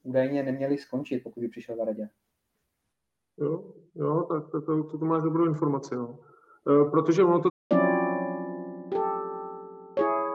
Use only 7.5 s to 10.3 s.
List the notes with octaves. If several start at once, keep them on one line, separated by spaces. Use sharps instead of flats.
F3 F#3 C4 C#4 E4 D5
G4 A4
E4 G#4 C#5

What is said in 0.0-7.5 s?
údajně neměli skončit, pokud by přišel Varadě. Jo, jo tak to, to, to, to máš dobrou informaci. Jo. E, protože ono to